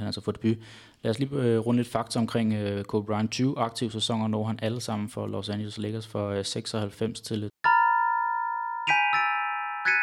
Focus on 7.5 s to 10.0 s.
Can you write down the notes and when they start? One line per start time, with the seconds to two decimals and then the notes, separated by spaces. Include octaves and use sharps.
7.64 A#5 B5 F6 A6
8.87 G#5 G6 B6 D7 D#7 F7
9.13 E6 A6 D7
9.85 F#6 G#6 A6 B6 C#7 D#7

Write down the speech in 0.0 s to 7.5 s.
han altså får debut. Lad os lige øh, runde lidt fakta omkring øh, Kobe Bryant. 20 aktive sæsoner når han alle sammen for Los Angeles Lakers fra øh, 96 til